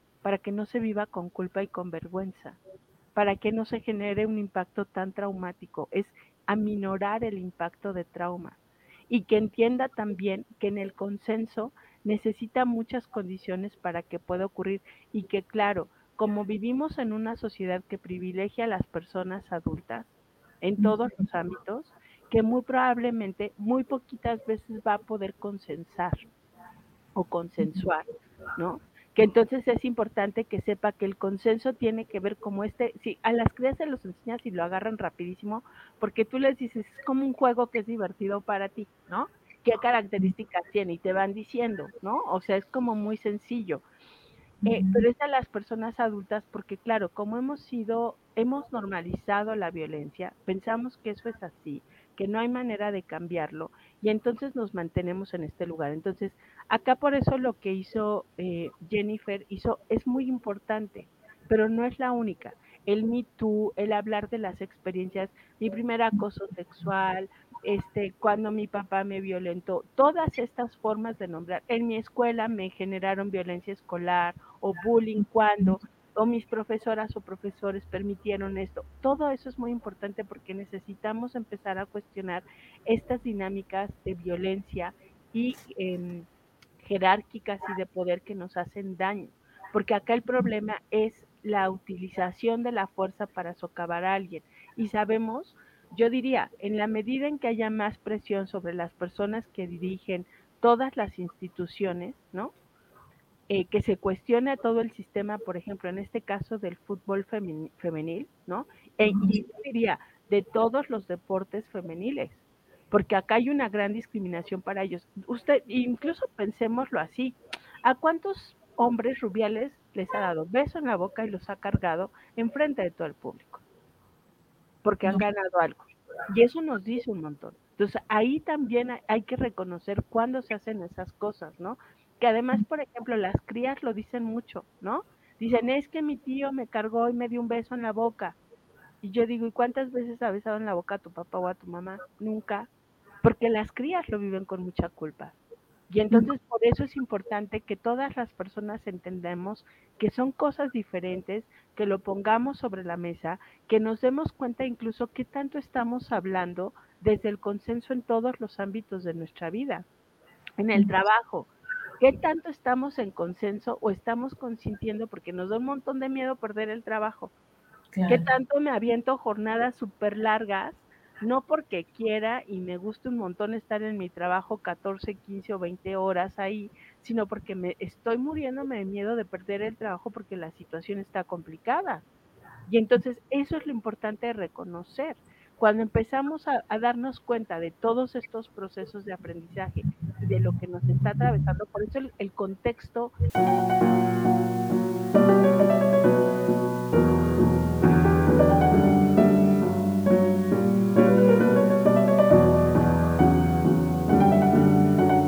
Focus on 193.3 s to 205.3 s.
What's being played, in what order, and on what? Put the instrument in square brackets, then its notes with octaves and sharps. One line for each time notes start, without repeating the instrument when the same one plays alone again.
[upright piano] A#2 F#3 F#5
G5
F#5
F#5
A#2 F#3
A#2 F#3 F#5
A#2 F#3
B2 G3 D5
G4
C#5
B2 G3 D5
E5
C#5
C#5
B2 F#3 B4
B2 F#3
E2 B2 F#3 A#4
E2 B2 F#3
E2 D3 F#3 F#4
G4
E2 D3 F#3 B4
D5
G5
F#5
F#2 D3 G3
F#2 D3 G3 E5
G2 F#3
G2 F#3 C#5
A#2 G3
A#2 G3 C#5
B4
B4
A#4
B2 G3 B4
C#5
C#5
B2 G3 D5
E5
C#5
D5
E2 B2 F#3 D5
E2 B2 F#3
E2 C#3 F#3 F#5
E2 C#3 F#3
F#2 D3 G3 F#5
G5
E5
F#5
F#2 D3 G3
F#2 D3 F#3 F#5
F#5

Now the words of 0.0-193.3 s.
para que no se viva con culpa y con vergüenza para que no se genere un impacto tan traumático, es aminorar el impacto de trauma y que entienda también que en el consenso necesita muchas condiciones para que pueda ocurrir y que claro, como vivimos en una sociedad que privilegia a las personas adultas en todos los ámbitos, que muy probablemente muy poquitas veces va a poder consensar o consensuar, ¿no? Que entonces es importante que sepa que el consenso tiene que ver como este, si a las crías se los enseñas y lo agarran rapidísimo, porque tú les dices, es como un juego que es divertido para ti, ¿no? ¿Qué características tiene? Y te van diciendo, ¿no? O sea, es como muy sencillo. Eh, pero es a las personas adultas porque, claro, como hemos sido, hemos normalizado la violencia, pensamos que eso es así, que no hay manera de cambiarlo y entonces nos mantenemos en este lugar. Entonces, acá por eso lo que hizo eh, Jennifer hizo es muy importante, pero no es la única. El Me Too, el hablar de las experiencias, mi primer acoso sexual, este, cuando mi papá me violentó, todas estas formas de nombrar. En mi escuela me generaron violencia escolar o bullying cuando o mis profesoras o profesores permitieron esto. Todo eso es muy importante porque necesitamos empezar a cuestionar estas dinámicas de violencia y em, jerárquicas y de poder que nos hacen daño. Porque acá el problema es la utilización de la fuerza para socavar a alguien. Y sabemos, yo diría, en la medida en que haya más presión sobre las personas que dirigen todas las instituciones, ¿no? Eh, que se cuestione todo el sistema, por ejemplo, en este caso del fútbol femenil, ¿no? E, y yo diría, de todos los deportes femeniles, porque acá hay una gran discriminación para ellos. Usted, incluso pensémoslo así, ¿a cuántos hombres rubiales les ha dado beso en la boca y los ha cargado enfrente de todo el público? Porque han ganado algo. Y eso nos dice un montón. Entonces, ahí también hay que reconocer cuándo se hacen esas cosas, ¿no? Que además, por ejemplo, las crías lo dicen mucho, ¿no? Dicen, es que mi tío me cargó y me dio un beso en la boca. Y yo digo, ¿y cuántas veces ha besado en la boca a tu papá o a tu mamá? Nunca. Porque las crías lo viven con mucha culpa. Y entonces por eso es importante que todas las personas entendamos que son cosas diferentes, que lo pongamos sobre la mesa, que nos demos cuenta incluso qué tanto estamos hablando desde el consenso en todos los ámbitos de nuestra vida en el trabajo. ¿Qué tanto estamos en consenso o estamos consintiendo porque nos da un montón de miedo perder el trabajo? ¿Qué tanto me aviento jornadas súper largas? No porque quiera y me guste un montón estar en mi trabajo 14, 15 o 20 horas ahí, sino porque me estoy muriéndome de miedo de perder el trabajo porque la situación está complicada. Y entonces eso es lo importante de reconocer. Cuando empezamos a, darnos cuenta de todos estos procesos de aprendizaje y de lo que nos está atravesando, por eso el contexto